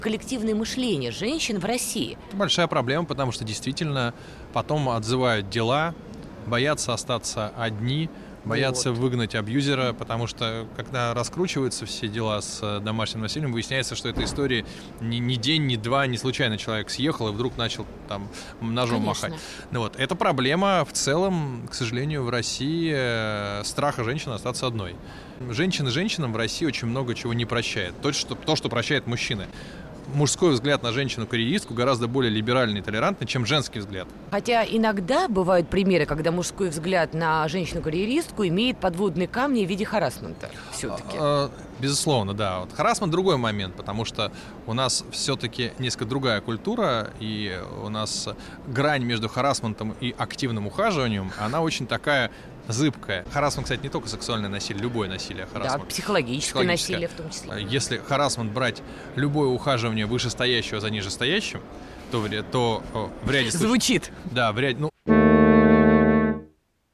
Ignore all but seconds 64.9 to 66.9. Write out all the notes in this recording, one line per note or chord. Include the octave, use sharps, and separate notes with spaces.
D#2 A3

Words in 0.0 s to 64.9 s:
коллективное мышление женщин в России. Это большая проблема, потому что действительно потом отзывают дела, боятся остаться одни, Боятся вот. выгнать абьюзера, потому что когда раскручиваются все дела с э, домашним насилием, выясняется, что эта история ни, ни день, ни два, не случайно человек съехал и вдруг начал там ножом Конечно. махать. Ну вот, это проблема в целом, к сожалению, в России э, страха женщины остаться одной. Женщины женщинам в России очень много чего не прощает. То, что, то, что прощает мужчины мужской взгляд на женщину-карьеристку гораздо более либеральный и толерантный, чем женский взгляд. Хотя иногда бывают примеры, когда мужской взгляд на женщину-карьеристку имеет подводные камни в виде харасмента все-таки. А, безусловно, да. Вот харасмент другой момент, потому что у нас все-таки несколько другая культура, и у нас грань между харасментом и активным ухаживанием, она очень такая зыбкая. Харасмент, кстати, не только сексуальное насилие, любое насилие харасмент. Да, психологическое, психологическое насилие в том числе. Если харасмент брать любое ухаживание вышестоящего за нижестоящим, то, то о, в ряде случаев... Звучит. Да, в ряде, ну,